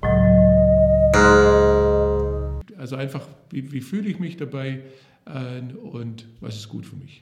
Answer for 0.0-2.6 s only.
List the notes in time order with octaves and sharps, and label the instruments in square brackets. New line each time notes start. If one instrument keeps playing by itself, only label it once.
[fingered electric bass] C#2 [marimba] A2 F#3 [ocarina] D#5
[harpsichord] G#2 [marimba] C6 F6 F#6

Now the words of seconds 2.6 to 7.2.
also einfach, wie, wie fühle ich mich dabei? Äh, und was ist gut für mich.